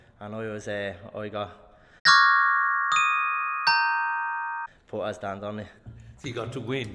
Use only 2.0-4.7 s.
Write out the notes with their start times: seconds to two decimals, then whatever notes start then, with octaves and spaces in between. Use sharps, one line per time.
2.05 C#6 D6 F6 F#6 G#6 A#6
2.92 D#6 D#7
3.67 A#5 G6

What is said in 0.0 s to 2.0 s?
and I was uh, I got